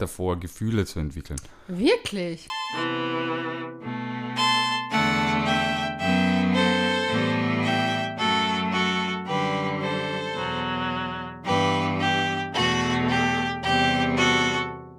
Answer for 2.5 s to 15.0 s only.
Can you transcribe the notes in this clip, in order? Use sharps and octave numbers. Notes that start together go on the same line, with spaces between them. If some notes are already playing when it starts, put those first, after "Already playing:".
Already playing: A5 C6
C3 E3 B3
B2 A3
A5 C6
E2 D3 A3 F#5 A5
E5 G5
F#2 F#3 B3 E5 G5
A4 C5
A2 E3 G3 B3
E5 G5
F#2 F#3 A3 F#4 A4
F#4 A4
F#2 D3 G3 G4 B4
A4 C5
E2 B2 F#3
G2 E3 B3 G4 B4
G4
E2 B2 A3 F#4
G4
E2 C3 G3 B3 G4
F#4 A4